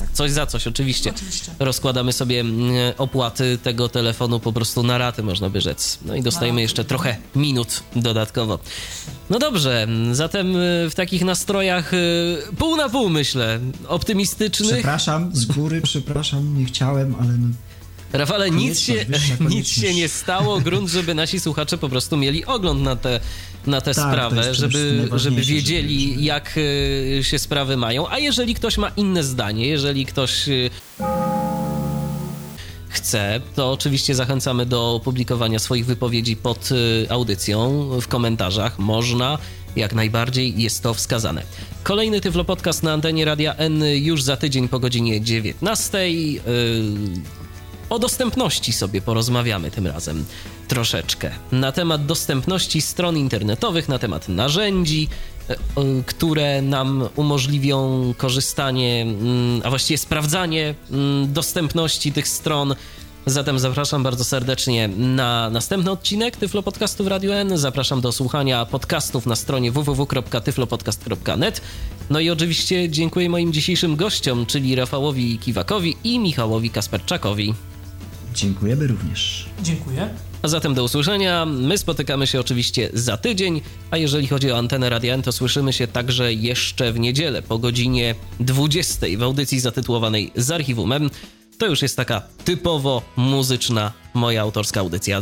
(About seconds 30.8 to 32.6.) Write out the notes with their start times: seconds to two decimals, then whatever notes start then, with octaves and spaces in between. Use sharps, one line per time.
31.00 D2 F3 G#3 C5 G#5 D#6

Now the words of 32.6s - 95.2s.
chce, to oczywiście zachęcamy do publikowania swoich wypowiedzi pod audycją w komentarzach. Można. Jak najbardziej jest to wskazane. Kolejny Tyflo Podcast na antenie Radia N już za tydzień po godzinie 19. Yy, o dostępności sobie porozmawiamy tym razem troszeczkę. Na temat dostępności stron internetowych, na temat narzędzi, e, które nam umożliwią korzystanie, mm, a właściwie sprawdzanie mm, dostępności tych stron. Zatem zapraszam bardzo serdecznie na następny odcinek Tyflo Podcastu w Radio N. Zapraszam do słuchania podcastów na stronie www.tyflopodcast.net. No i oczywiście dziękuję moim dzisiejszym gościom, czyli Rafałowi Kiwakowi i Michałowi Kasperczakowi. dziękujemy również. Dziękuję. A zatem do usłyszenia. My spotykamy się oczywiście za tydzień, a jeżeli chodzi o antenę Radia N, to słyszymy się także jeszcze w niedzielę po godzinie 20 w audycji zatytułowanej z archiwum M. To już jest taka typowo muzyczna moja autorska audycja.